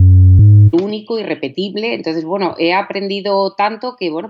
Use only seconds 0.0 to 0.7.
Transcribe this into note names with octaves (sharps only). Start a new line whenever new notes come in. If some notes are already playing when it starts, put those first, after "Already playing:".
Already playing: F#2
G#2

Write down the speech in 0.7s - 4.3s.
único y repetible. Entonces, bueno, he aprendido tanto que, bueno,